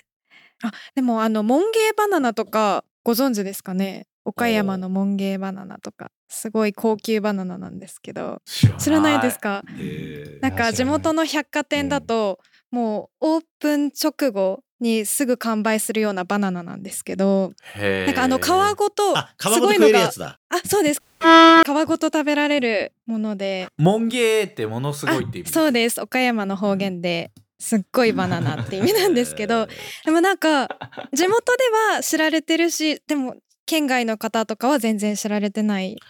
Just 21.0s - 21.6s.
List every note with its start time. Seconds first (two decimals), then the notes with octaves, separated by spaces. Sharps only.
21.23 E4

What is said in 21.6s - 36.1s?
皮ごと食べられるもので。モンゲーってものすごいって意味あそうです。岡山の方言ですっごいバナナって意味なんですけどでもなんか地元では知られてるしでも県外の方とかは全然知られてない